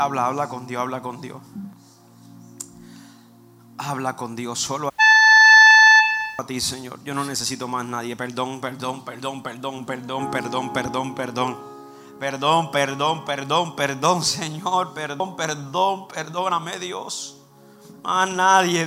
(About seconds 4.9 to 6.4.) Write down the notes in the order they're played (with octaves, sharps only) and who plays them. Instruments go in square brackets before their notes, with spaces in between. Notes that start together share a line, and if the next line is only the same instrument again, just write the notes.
[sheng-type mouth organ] A5